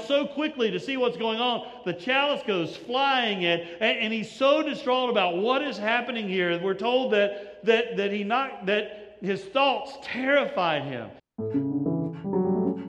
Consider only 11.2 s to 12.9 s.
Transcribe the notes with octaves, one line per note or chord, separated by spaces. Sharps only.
A2
C#3
D3
E3
G3
F#3
G3
A3
C#4